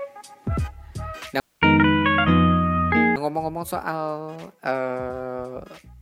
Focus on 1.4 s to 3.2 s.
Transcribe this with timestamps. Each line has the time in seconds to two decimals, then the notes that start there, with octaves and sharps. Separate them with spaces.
1.62 F2 D#3 G#3 B3 D#4 A#4
1.80 A#4
1.84 B4
2.06 C#5
2.18 F5
2.26 F2 F3 B3 D#4 D#5
2.92 F3 A#3 D#4 G#4